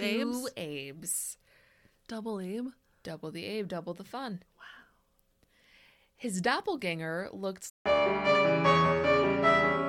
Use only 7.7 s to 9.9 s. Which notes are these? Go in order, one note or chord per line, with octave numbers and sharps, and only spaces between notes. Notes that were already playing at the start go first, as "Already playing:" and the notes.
D2 D5
G3
C#3 D5
E3
E2 C#5
E2
C#3 D5
G3
E2 E5
C#4